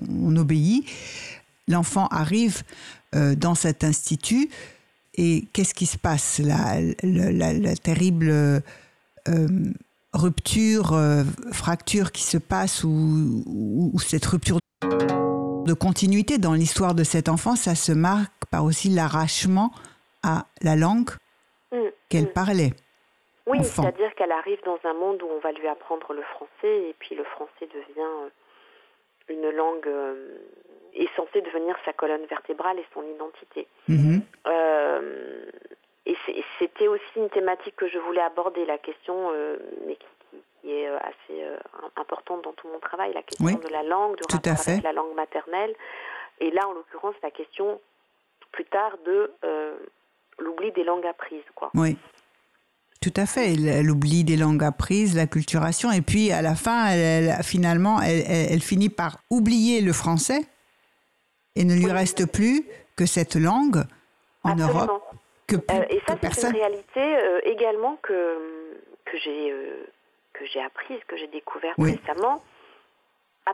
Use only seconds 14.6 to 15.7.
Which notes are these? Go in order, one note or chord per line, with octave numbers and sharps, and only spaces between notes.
F#2
A#2
C#3
F#3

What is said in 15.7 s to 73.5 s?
de continuité dans l'histoire de cet enfant, ça se marque par aussi l'arrachement à la langue mm, qu'elle mm. parlait. Oui, c'est-à-dire qu'elle arrive dans un monde où on va lui apprendre le français et puis le français devient euh, une langue euh, est censée devenir sa colonne vertébrale et son identité. Mm-hmm. et c'était aussi une thématique que je voulais aborder, la question, mais qui qui est euh, assez euh, importante dans tout mon travail, la question de la langue, de rapport avec la langue maternelle. Et là, en l'occurrence, la question plus tard de l'oubli des langues apprises. Quoi. Oui. Tout à fait. Elle, oublie des langues apprises, la culturation, et puis à la fin, elle, finalement, elle, finit par oublier le français et ne lui reste plus que cette langue en Europe. Que euh, et ça, c'est une réalité euh, également que, que j'ai euh, que j'ai apprise, que j'ai découverte récemment, à